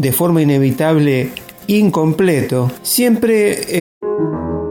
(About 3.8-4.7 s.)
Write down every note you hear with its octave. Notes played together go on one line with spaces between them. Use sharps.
G#3 F#4
D#3 E4
E2 E4
G#3 D#4